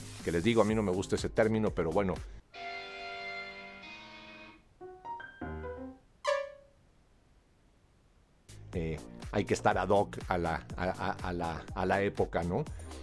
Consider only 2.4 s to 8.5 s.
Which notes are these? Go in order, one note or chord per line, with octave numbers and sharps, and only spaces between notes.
G3 B3 F5
A2 D#4
F#4
A#5
G6
D#2
B4
C4
C#5 D5 B5 C6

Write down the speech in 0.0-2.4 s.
que les digo, a mí no me gusta ese término, pero bueno,